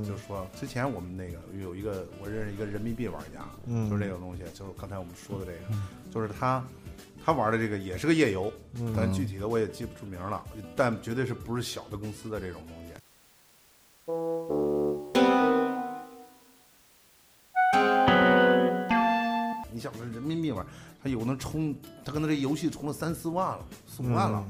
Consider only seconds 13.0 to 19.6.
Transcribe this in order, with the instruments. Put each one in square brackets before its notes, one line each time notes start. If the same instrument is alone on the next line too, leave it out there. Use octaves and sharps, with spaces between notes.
[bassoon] E3
D2
[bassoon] G3 [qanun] B3 C4 B4
[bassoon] D#3
[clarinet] F#5
[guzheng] G#3 C4 C#4 [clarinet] G5
[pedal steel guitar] F#3 B3 [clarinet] B4
[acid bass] A#3 [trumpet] A5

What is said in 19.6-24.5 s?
你想，人民币玩，他有能充，他可能这游戏充了三四万了，四五万了。